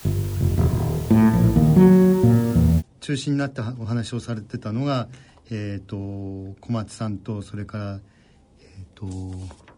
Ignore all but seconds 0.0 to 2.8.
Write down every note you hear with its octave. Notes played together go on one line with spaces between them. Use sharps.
G1
F1
E1
D#1
A2
A#1
D#2
F#3
A#2
E2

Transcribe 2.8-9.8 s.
中心になったお話をされてたのがえっ、と小松さんとそれからえっ、と